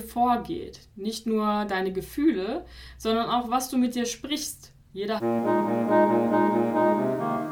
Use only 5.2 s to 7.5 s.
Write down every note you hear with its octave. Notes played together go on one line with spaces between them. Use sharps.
A#2
G#3 D#4
A#2
G#3 D#4
A#2
G#3 D#4
A#2
G#3 D#4
C3
D#3 A#3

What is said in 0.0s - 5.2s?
vorgeht. Nicht nur deine Gefühle, sondern auch, was du mit dir sprichst. Jeder